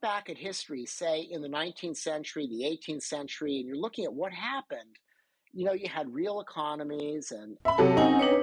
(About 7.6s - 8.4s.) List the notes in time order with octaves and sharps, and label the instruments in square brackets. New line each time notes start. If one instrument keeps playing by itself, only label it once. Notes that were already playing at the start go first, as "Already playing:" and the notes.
[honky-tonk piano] E5 B5
C3 F#3 A4
[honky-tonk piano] C4 D#4 [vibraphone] C#4 F#5 G#5
[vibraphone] D4 B4 C#5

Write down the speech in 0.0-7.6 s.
back at history, say in the 19th century, the 18th century, and you're looking at what happened, you know, you had real economies and,